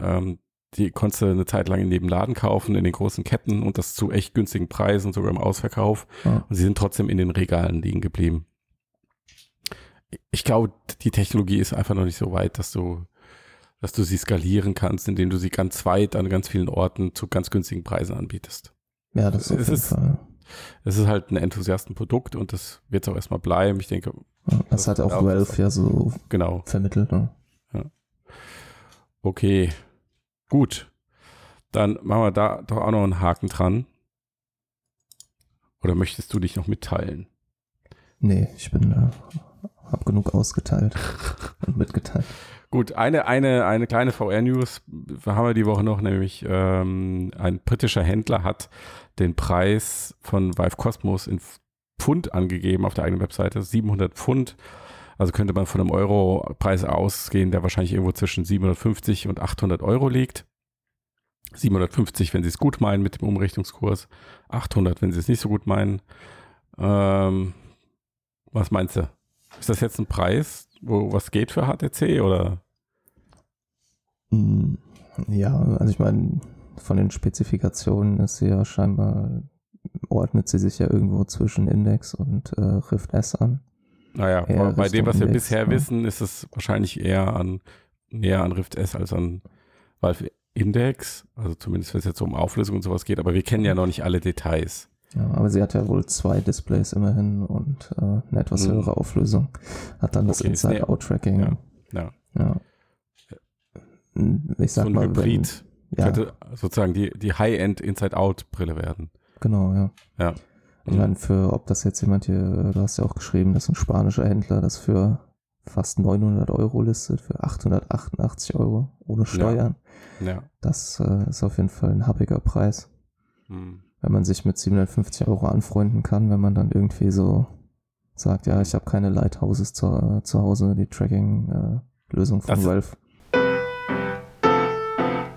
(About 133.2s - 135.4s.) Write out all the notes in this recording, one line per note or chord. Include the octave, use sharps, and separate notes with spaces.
F2 C3 G3 B4
F2 C3 G3
D2 C3 F3 B3 A4
D2 C3 F3 B3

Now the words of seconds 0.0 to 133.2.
Ähm, die konntest du eine Zeit lang in jedem Laden kaufen, in den großen Ketten und das zu echt günstigen Preisen, sogar im Ausverkauf. Ja. Und sie sind trotzdem in den Regalen liegen geblieben. Ich glaube, die Technologie ist einfach noch nicht so weit, dass du, dass du sie skalieren kannst, indem du sie ganz weit an ganz vielen Orten zu ganz günstigen Preisen anbietest. Ja, das ist Es jeden ist- Fall. Es ist halt ein Enthusiastenprodukt und das wird es auch erstmal bleiben. Ich denke, Ja, das Das hat auch Valve ja so genau. vermittelt. Ne? Okay, gut. Dann machen wir da doch auch noch einen Haken dran. Oder möchtest du dich noch mitteilen? Nee, ich bin, äh, hab genug ausgeteilt und mitgeteilt. Gut, eine, eine, eine kleine VR-News haben wir die Woche noch, nämlich ähm, ein britischer Händler hat den Preis von Vive Cosmos in Pfund angegeben auf der eigenen Webseite, 700 Pfund. Also könnte man von einem Euro-Preis ausgehen, der wahrscheinlich irgendwo zwischen 750 und 800 Euro liegt. 750, wenn sie es gut meinen mit dem Umrichtungskurs, 800, wenn sie es nicht so gut meinen. Ähm, was meinst du? Ist das jetzt ein Preis, wo was geht für HTC oder? Mm, Ja, also ich meine, von den Spezifikationen ist sie ja scheinbar, ordnet sie sich ja irgendwo zwischen Index und äh, Rift S an. Naja, Eher bei dem, was wir Index, bisher ja. wissen, ist es wahrscheinlich eher an, näher an Rift S als an Valve Index. Also zumindest, wenn es jetzt um Auflösung und sowas geht. Aber wir kennen ja noch nicht alle Details. Ja, aber sie hat ja wohl zwei Displays immerhin und äh, eine etwas Mhm. höhere Auflösung. Hat dann das Okay, Inside-Out-Tracking. Ja. Ja, Ja. Mm, Ich so sag ein mal, wenn, Hybrid ja, könnte sozusagen die, die High-End Inside-Out-Brille werden. genau, ja. Ja. Ich meine, für, ob das jetzt jemand hier, du hast ja auch geschrieben, dass ein spanischer Händler das für fast 900 Euro listet, für 888 Euro ohne Steuern. Ja. Das äh, ist auf jeden Fall ein happiger Preis. Hm. Wenn man sich mit 750 Euro anfreunden kann, wenn man dann irgendwie so sagt, ja, ich habe keine Lighthouses zu, äh, zu Hause, die Tracking-Lösung von Das- Valve.